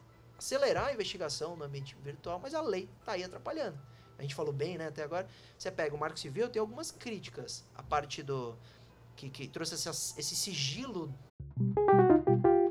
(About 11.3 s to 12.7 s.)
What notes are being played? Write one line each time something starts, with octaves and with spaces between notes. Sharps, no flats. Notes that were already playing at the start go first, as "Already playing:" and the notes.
C#2
B2 G3
C#2 G#4
B2 G3 G4
F#4
C#2 D#4 F4
B2 G3 F4 G4
C#2 F4 G4